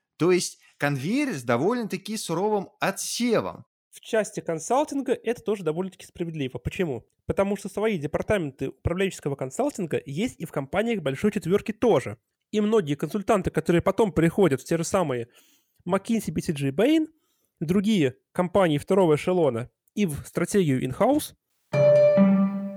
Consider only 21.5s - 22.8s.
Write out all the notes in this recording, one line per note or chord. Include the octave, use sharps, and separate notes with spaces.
C#3 D5
D5
G3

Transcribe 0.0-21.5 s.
То есть конвейер с довольно-таки суровым отсевом. В части консалтинга это тоже довольно-таки справедливо. Почему? Потому что свои департаменты управленческого консалтинга есть и в компаниях большой четверки тоже. И многие консультанты, которые потом приходят в те же самые McKinsey, BCG, Bain, другие компании второго эшелона и в стратегию in-house,